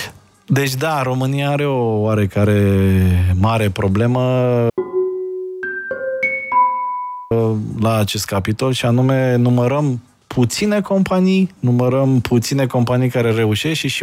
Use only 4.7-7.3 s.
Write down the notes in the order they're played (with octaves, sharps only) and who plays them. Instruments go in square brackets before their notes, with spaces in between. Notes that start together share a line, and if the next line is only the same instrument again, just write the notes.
[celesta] F#4
G6
C5
C#7
B5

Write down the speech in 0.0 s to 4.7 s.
Deci da, România are o oarecare mare problemă